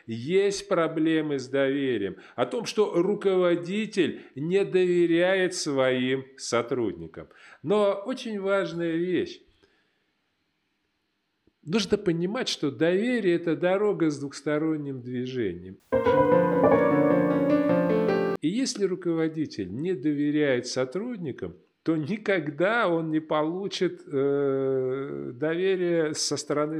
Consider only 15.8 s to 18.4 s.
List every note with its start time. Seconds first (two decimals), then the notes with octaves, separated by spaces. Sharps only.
15.92 A#3 C5
16.06 B4
16.12 D3
16.17 C5
16.32 F3
16.51 C#4
16.64 D5
16.71 A#3 C#5
16.90 D3
17.10 F3
17.30 C#4
17.50 D4
17.69 F3
17.89 A3
18.08 G4